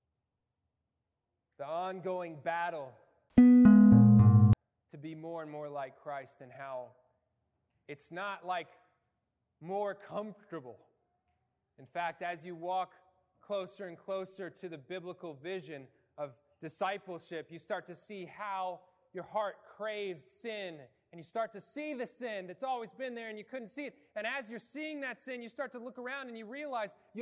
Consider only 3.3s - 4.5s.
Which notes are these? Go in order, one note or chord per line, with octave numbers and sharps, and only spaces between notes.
B3
G#3
A#2
G#2